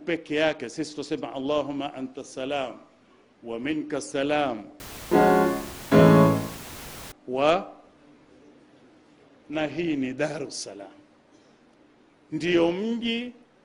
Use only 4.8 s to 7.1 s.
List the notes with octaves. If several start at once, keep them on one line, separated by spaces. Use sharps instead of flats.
F3 G#3 C#4 F#4
A2 E3 G#3 C#4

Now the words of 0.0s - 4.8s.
peke yake. Sisi tunasema Allahumma anta salam wa minka salam